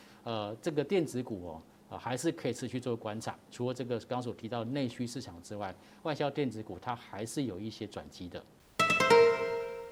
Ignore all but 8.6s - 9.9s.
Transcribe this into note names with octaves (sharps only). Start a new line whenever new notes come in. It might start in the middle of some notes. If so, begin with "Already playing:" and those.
E5
E5
C5
A#4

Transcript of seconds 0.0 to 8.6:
呃，这个电子股哦，啊，还是可以持续做观察。除了这个刚刚所提到内需市场之外，外销电子股它还是有一些转机的。